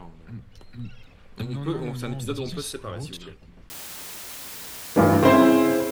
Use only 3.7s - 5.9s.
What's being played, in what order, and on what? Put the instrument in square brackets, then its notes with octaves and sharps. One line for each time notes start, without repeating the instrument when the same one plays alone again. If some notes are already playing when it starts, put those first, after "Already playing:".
[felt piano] D2 G2 E3
[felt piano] C#3 E4 [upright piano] C4 C5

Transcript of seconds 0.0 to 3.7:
en- Mm. On- c'est un épisode où on peut se séparer si vous voulez.